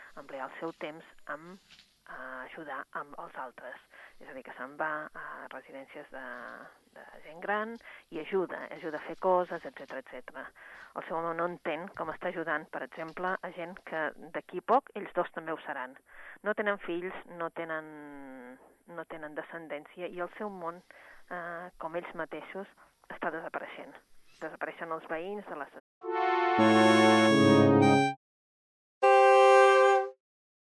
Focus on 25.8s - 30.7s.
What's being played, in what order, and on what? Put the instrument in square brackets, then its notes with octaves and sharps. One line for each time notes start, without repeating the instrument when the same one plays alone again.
[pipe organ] F4 F#4 A4
[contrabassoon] A2 [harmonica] C#5
[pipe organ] G#2 D#4 [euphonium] C#3
[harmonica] G5
[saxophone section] G4 C5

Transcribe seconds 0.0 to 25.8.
emplear el seu temps amb ajudar amb els altres. És a dir, que se'n va a residències de, de gent gran i ajuda, ajuda a fer coses, etc etc. El seu home no entén com està ajudant, per exemple, a gent que d'aquí poc ells dos també ho seran. No tenen fills, no tenen, no tenen descendència i el seu món, eh, com ells mateixos, està desapareixent. Desapareixen els veïns